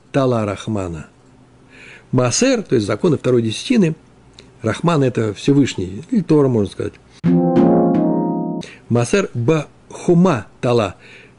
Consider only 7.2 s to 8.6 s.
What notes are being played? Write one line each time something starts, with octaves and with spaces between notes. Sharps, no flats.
E3 F3 C4
F3 G#3 A#3 C#4 F4
D#4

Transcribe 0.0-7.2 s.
тала рахмана. Масер, то есть законы второй десятины, Рахман– это Всевышний, или Тора, можно сказать.